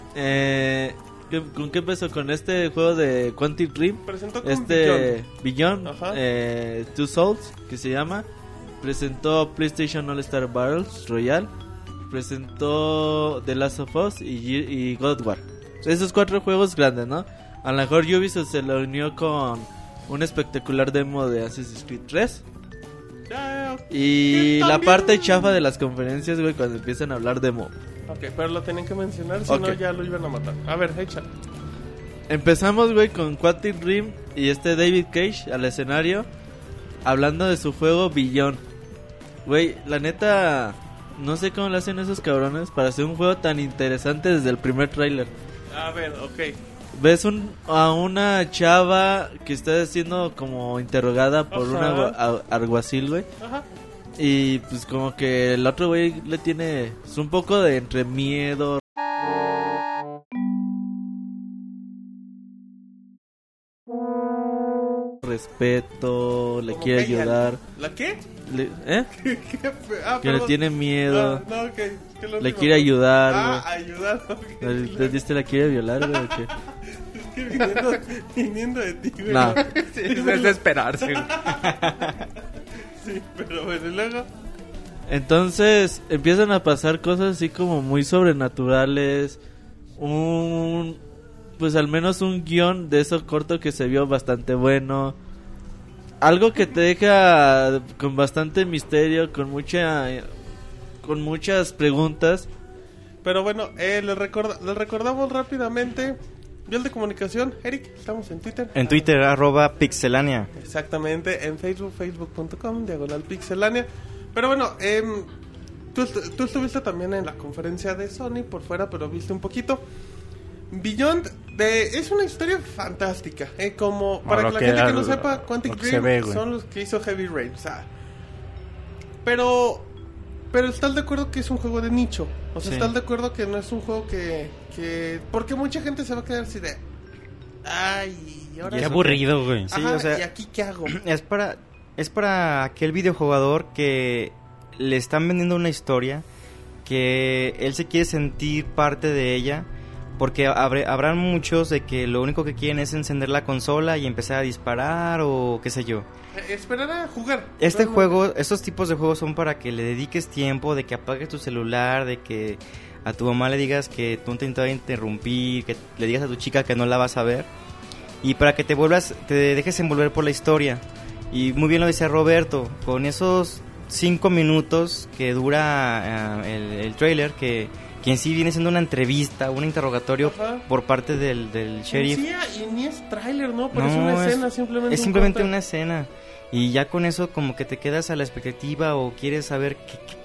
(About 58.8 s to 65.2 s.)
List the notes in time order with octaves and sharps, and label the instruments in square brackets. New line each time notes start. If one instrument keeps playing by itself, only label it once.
[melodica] D4 G#5 A#5
[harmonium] F#2 D3
D3
[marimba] G3 B3
[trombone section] A#3 B3